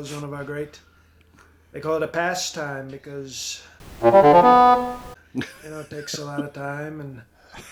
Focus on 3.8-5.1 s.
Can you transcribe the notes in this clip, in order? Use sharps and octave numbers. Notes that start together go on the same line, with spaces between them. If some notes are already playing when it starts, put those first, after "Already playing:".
A#2
G3
D3
F3
B3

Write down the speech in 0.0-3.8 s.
is one of our great, they call it a pastime because,